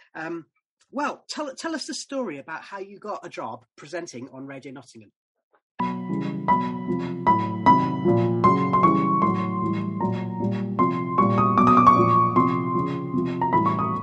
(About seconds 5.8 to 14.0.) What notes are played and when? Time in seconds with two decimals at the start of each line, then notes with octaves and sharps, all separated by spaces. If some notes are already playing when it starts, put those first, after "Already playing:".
Already playing: B2 F#3 B5
6.09 C#3 E3 G3
6.48 B2 F#3 B5
6.88 C3 F3
7.27 A2 F#3 B5
7.66 C3 D#3 F#3 B5
8.05 A#2 F3
8.44 C#3 F#3 C6
8.73 C6
8.83 C#3 E3 G3 C#6
9.22 A2 F#3 C6
9.62 A2 E3 G3
10.00 A#2 F#3 A#5
10.40 A#2 G3
10.79 C3 F3 C6
11.18 A#2 G3 C#6
11.38 D#6
11.58 B2 F#3 D6
11.67 D#6
11.77 D6
11.87 C#6
11.96 A#2 F3
12.36 C3 F3 C6
12.75 C#3 F3
13.13 C3 F3
13.41 A#5
13.53 A2 E3 G3 B5
13.66 C#6
13.79 D#6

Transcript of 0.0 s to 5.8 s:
um, well, tell tell us the story about how you got a job presenting on Radio Nottingham.